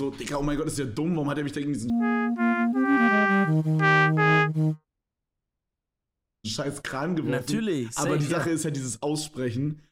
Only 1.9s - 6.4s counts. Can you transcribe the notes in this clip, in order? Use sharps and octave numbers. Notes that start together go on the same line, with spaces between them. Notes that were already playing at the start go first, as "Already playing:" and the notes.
Already playing: A#3
G#4
A#3 F4
A#3
C4 G4
C#4
A#3
G#3
G3
D#3
D#3
G4
G#4
D#3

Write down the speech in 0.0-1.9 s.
so, Dicker, oh mein Gott, ist ja dumm, warum hat er mich da in diesen